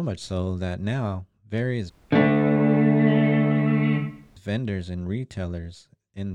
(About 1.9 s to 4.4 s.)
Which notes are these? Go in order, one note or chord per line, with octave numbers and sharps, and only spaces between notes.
D3 A3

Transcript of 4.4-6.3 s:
vendors and retailers in